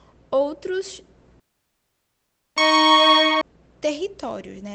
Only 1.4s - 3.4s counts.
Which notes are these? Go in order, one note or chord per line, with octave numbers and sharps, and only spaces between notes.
D#4 C#6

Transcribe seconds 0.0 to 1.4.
outros